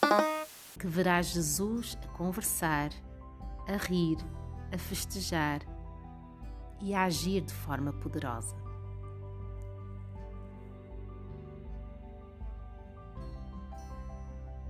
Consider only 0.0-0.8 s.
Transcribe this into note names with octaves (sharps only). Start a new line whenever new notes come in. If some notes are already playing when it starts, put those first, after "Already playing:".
D4
G#3
D#4